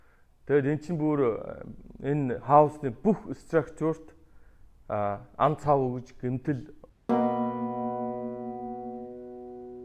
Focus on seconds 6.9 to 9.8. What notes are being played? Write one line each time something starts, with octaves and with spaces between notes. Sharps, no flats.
B2 A#3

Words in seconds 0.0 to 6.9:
Тэгээд эн чинь бүр э, энэ хаусны бүх структурт ан цав өгж гэмтэл